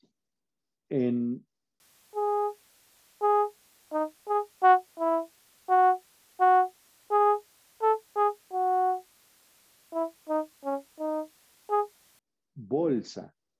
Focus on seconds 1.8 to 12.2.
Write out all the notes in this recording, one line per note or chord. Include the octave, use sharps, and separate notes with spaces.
G#4
G#4
D#4
G#4
F#4
E4
F#4
F#4
G#4
A4
G#4
F#4
E4
D#4
C#4
D#4
G#4